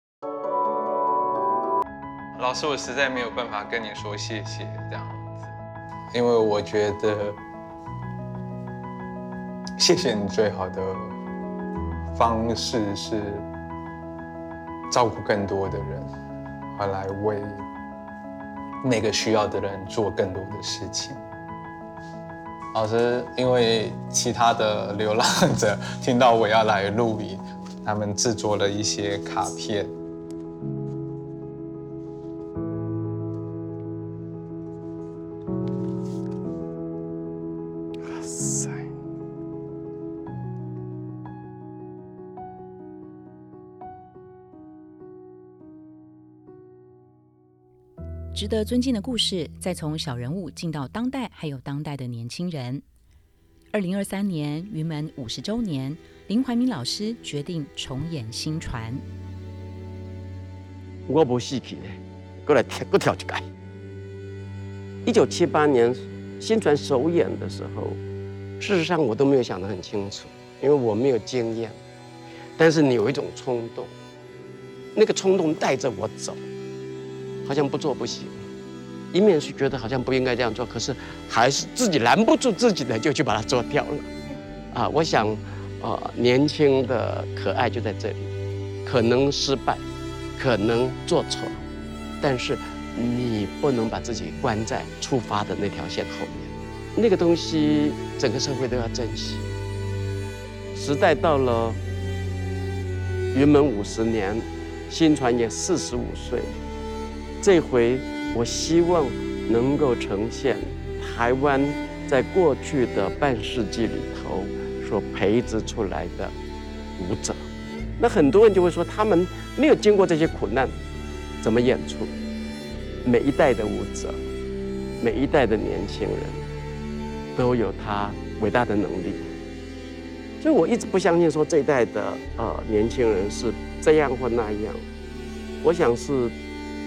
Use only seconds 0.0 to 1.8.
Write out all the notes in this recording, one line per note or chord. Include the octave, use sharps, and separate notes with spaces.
D3 A4 C#5
F#3 B4 D5
A3 A4 C#5
D3 B4 D5
B4
B2 A4 C#5
A3
E4 G4
B2
E4 G4